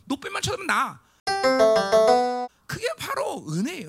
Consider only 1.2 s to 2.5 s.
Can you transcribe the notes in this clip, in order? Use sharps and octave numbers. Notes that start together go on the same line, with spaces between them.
G4
C4
A3
G3
A3
B3